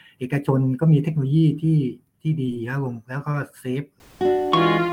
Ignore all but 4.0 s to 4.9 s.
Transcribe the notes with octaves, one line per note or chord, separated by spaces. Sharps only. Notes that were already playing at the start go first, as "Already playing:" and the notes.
D4 F#4
E3 G#3 F4 C#6